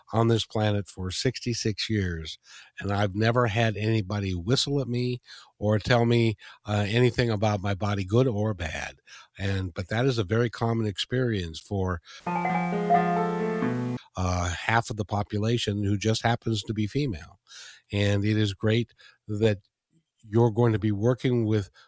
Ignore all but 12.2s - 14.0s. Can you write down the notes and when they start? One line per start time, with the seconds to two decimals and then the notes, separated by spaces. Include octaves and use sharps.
12.26 F3 A5
12.36 G#5
12.45 F#5
12.49 F3
12.54 G#5
12.72 G#3
12.90 F5
12.94 F3 F#5
13.16 A4
13.40 A3
13.62 B2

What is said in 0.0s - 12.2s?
on this planet for 66 years and I've never had anybody whistle at me or tell me uh, anything about my body, good or bad. And but that is a very common experience for